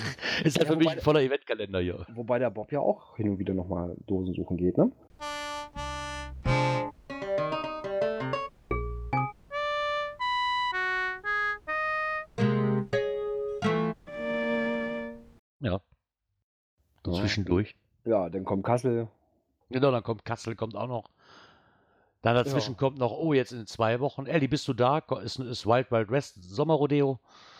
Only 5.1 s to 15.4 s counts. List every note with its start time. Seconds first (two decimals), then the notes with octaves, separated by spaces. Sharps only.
5.22 D4
5.76 C2 D4
6.46 C3 F3 G#3 B3 D4 C5
7.10 C#4
7.22 G3
7.38 D#3
7.52 D#4
7.64 D#4
7.84 G3
8.01 A3
8.20 C3
8.33 C#5
8.71 A#1 G#4
9.13 C3 G#5 D#6
9.53 D5
10.20 B5
10.73 F#4
11.25 G#4
11.68 D#5
12.38 C3 G#3 A#3
12.93 G#4 C#5 D#5
13.62 E3 A3 F4
14.11 A#3 D5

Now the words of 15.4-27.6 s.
Ja. So Ja. zwischendurch. Ja, dann kommt Kassel. Genau, dann kommt Kassel, kommt auch noch. Dann dazwischen Ja. kommt noch, oh, jetzt in zwei Wochen. Elli, bist du da? Ist, ist Wild Wild West Sommerrodeo